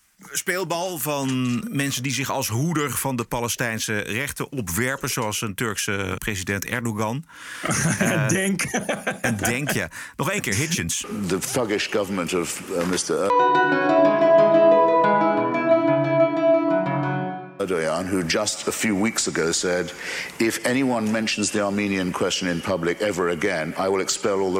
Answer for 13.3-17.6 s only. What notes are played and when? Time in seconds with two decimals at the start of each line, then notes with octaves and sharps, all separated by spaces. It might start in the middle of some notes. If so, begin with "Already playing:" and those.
Already playing: B4
13.39 F#4
13.55 F#4
13.72 C#4
13.89 E4
14.05 G#3
14.21 E4
14.38 G#3
14.54 E4
14.71 B4
14.88 B4
15.04 G#3
15.21 E4
15.37 B2
15.54 E4
15.71 E4
15.87 C#3
16.04 E4
16.20 E4
16.37 E4
16.54 E4
16.70 F#3
16.86 C#3
17.03 F#3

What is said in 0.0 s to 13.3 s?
speelbal van mensen die zich als hoeder van de Palestijnse rechten opwerpen, zoals een Turkse president Erdogan. Uh, denk. en denk, ja. Nog één keer, Hitchens. The thuggish government of uh, Mr.